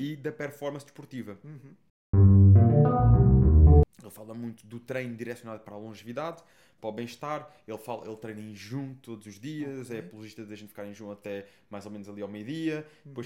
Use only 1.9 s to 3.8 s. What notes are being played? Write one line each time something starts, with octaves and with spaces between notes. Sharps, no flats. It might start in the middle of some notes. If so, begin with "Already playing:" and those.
G2
A#2
D3
B3
A#1
C2
D#2
D3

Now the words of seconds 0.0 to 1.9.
e da performance desportiva. Uhum.